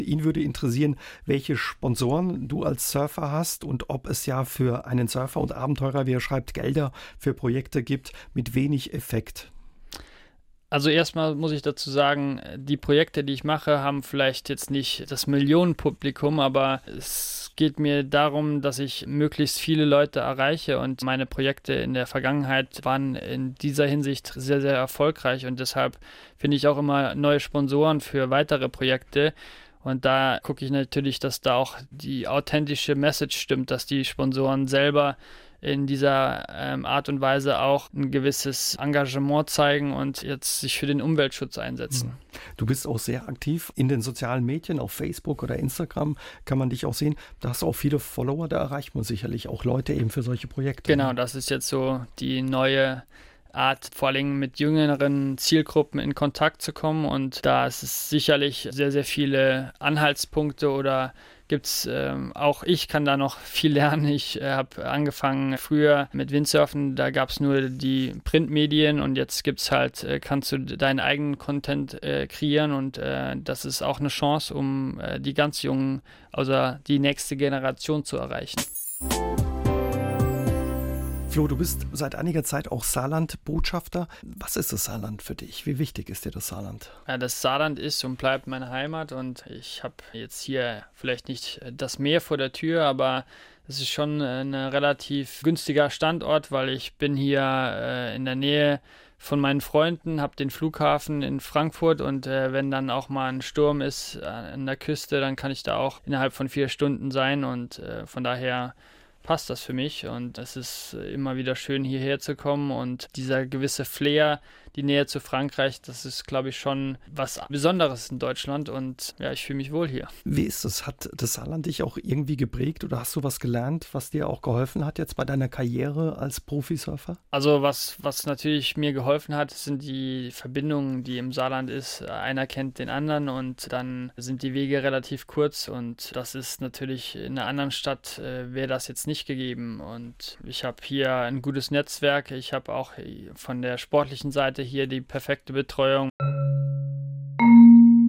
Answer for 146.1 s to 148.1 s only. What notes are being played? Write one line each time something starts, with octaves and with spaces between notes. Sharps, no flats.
C#3
A#3